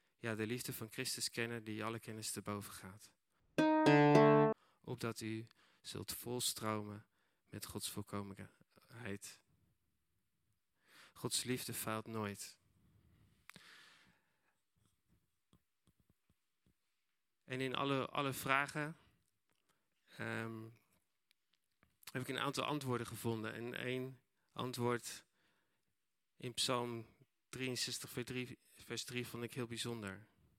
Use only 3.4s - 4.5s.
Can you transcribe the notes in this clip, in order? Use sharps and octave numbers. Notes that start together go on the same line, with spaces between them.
D#4
D3
A3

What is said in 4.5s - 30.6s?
Opdat u zult volstromen met Gods volkomenheid. Gods liefde faalt nooit. En in alle, alle vragen ehm, heb ik een aantal antwoorden gevonden. En één antwoord in Psalm 63, vers 3, vers 3 vond ik heel bijzonder.